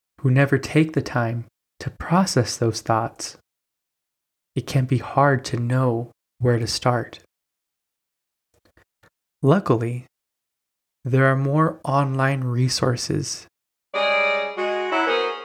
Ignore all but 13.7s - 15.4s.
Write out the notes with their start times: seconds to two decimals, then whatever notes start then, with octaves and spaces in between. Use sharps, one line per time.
13.95 G3 G#3 C#4 G#4 D5
14.57 G#3 F#4
14.92 F#3 E4
15.07 B3 C#4 F#4 G#4 A#4 C5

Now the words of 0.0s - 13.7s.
who never take the time to process those thoughts, it can be hard to know where to start. Luckily, there are more online resources